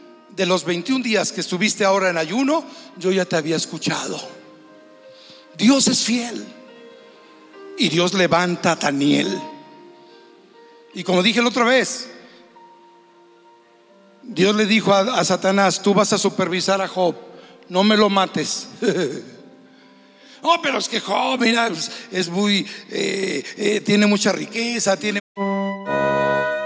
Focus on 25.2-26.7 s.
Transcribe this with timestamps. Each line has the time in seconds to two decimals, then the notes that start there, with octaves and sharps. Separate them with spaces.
25.38 G3 B5
25.87 C#2 B4 D#5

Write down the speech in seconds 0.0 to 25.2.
de los 21 días que estuviste ahora en ayuno, yo ya te había escuchado. Dios es fiel. Y Dios levanta a Daniel. Y como dije la otra vez, Dios le dijo a, Satanás, tú vas a supervisar a Job, no me lo mates. Oh, pero es que Job, mira, pues, es muy, eh, eh, tiene mucha riqueza, tiene